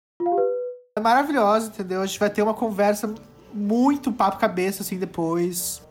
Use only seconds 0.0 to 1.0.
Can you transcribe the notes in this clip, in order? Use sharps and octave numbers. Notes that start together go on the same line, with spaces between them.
F4
F5
G4
B4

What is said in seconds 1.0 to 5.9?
é maravilhosa, entendeu? A gente vai ter uma conversa muito papo cabeça, assim, depois.